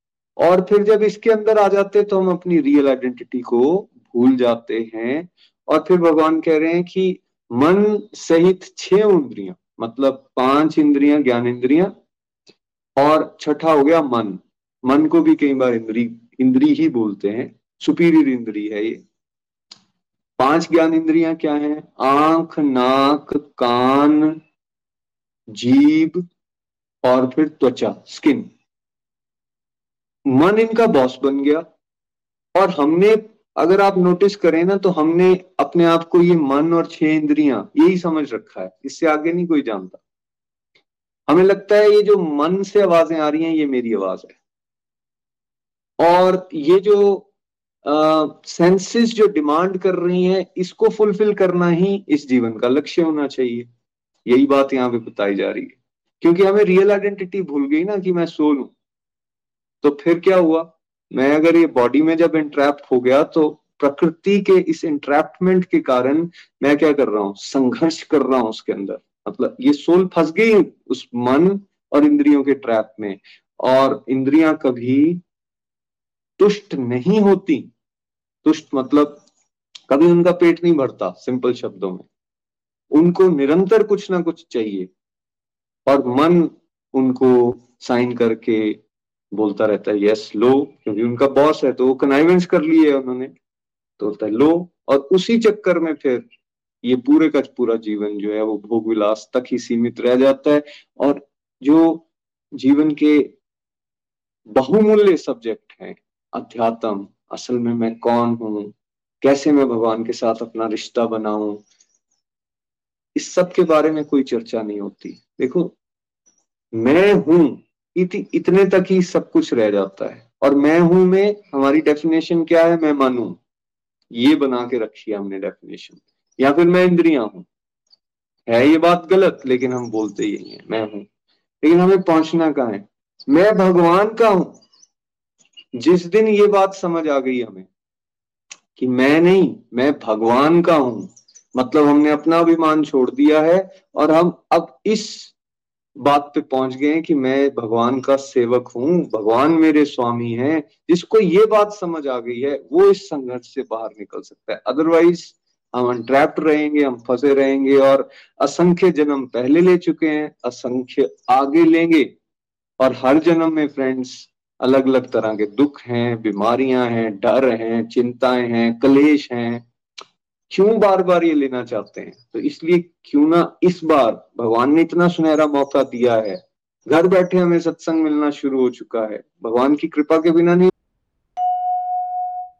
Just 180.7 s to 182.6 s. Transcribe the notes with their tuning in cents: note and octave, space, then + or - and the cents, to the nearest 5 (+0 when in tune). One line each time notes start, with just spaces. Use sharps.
F#5 -30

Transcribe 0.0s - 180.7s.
और फिर जब इसके अंदर आ जाते तो हम अपनी रियल आइडेंटिटी को भूल जाते हैं और फिर भगवान कह रहे हैं कि मन सहित छह इंद्रियाँ मतलब पाँच इंद्रियाँ, ज्ञान इंद्रियाँ और छठा हो गया मन। मन को भी कई बार इंद्री इंद्री ही बोलते हैं सुपीरियर इंद्री है ये। पाँच ज्ञान इंद्रियाँ क्या हैं? आँख, नाक, कान, जीभ और फिर त्वचा, स्किन। मन इनका बॉस बन गया। और हमने, अगर आप नोटिस करें ना तो हमने अपने आप को ये मन और छह इंद्रियाँ, यही समझ रखा है। इससे आगे नहीं कोई जानता। हमें लगता है ये जो मन से आवाज़ें आ रही हैं, ये मेरी आवाज़ है। और ये जो सेंसेस जो डिमांड कर रही हैं, इसको फुलफिल करना ही इस जीवन का लक्ष्य होना चाहिए। यही बात यहाँ पे बताई जा रही है। क्योंकि हमें रियल आइडेंटिटी भूल गई ना कि मैं सोल हूँ तो फिर क्या हुआ? मैं अगर ये बॉडी में जब इंट्रैप हो गया तो प्रकृति के इस इंट्रैपमेंट के कारण मैं क्या कर रहा हूँ? संघर्ष कर रहा हूँ उसके अंदर। मतलब ये सोल फंस गई उस मन और इंद्रियों के ट्रैप में। और इंद्रियाँ कभी तुष्ट नहीं होती। तुष्ट मतलब कभी उनका पेट नहीं भरता, सिंपल शब्दों में। उनको निरंतर कुछ ना कुछ चाहिए और मन उनको साइन करके बोलता रहता है, यस, लो। क्योंकि उनका बॉस है तो वो कनाइवेंस कर लिए उन्होंने। तो होता है, लो। और उसी चक्कर में फिर ये पूरे का पूरा जीवन जो है, वो भोग विलास तक ही सीमित रह जाता है। और जो जीवन के बहुमूल्य सब्जेक्ट हैं अध्यात्म असल में मैं कौन हूँ? कैसे मैं भगवान के साथ अपना रिश्ता बनाऊँ? इस सब के बारे में कोई चर्चा नहीं होती। देखो मैं हूँ इत, इतने तक ही सब कुछ रह जाता है। और मैं हूँ में हमारी डेफिनेशन क्या है? मैं मानू ये बना के रखी है हमने डेफिनेशन या फिर मैं इंद्रिया हूँ। है ये बात गलत लेकिन हम बोलते यही है। मैं हूँ। लेकिन हमें पहुँचना कहा है? मैं भगवान का हूँ। जिस दिन ये बात समझ आ गई हमें कि मैं नहीं, मैं भगवान का हूँ मतलब हमने अपना अभिमान छोड़ दिया है और हम अब इस बात पे पहुँच गए हैं कि मैं भगवान का सेवक हूँ, भगवान मेरे स्वामी हैं, जिसको ये बात समझ आ गई है, वो इस संघर्ष से बाहर निकल सकता है। अदरवाइज़ हम अनट्रैप्ड रहेंगे, हम फंसे रहेंगे और असंख्य जन्म पहले ले चुके हैं, असंख्य आगे लेंगे। और हर जन्म में फ्रेंड्स अलग अलग तरह के दुख हैं, बीमारियाँ हैं, डर हैं, चिंताएँ हैं, कलेश हैं। क्यों बार बार ये लेना चाहते हैं? तो इसलिए क्यों ना इस बार भगवान ने इतना सुनहरा मौका दिया है। घर बैठे हमें सत्संग मिलना शुरू हो चुका है। भगवान की कृपा के बिना नहीं